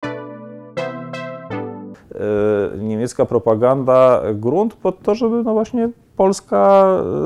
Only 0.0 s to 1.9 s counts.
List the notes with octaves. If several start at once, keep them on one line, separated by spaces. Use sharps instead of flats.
B2 A3 D4 B4 D5
C3 E3 B3 C5 E5
C5 E5
A2 G3 B3 D4 A4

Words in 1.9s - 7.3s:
E, niemiecka propaganda grunt pod to, żeby no właśnie Polska